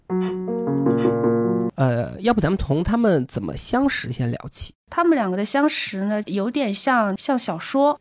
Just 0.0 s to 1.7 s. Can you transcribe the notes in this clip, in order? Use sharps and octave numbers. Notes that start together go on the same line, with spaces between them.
F#3
F#3
A#3
C#3
A#2
A#2
A#2
F#3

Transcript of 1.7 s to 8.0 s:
呃，要不咱们从他们怎么相识先聊起。他们两个的相识呢，有点像像小说。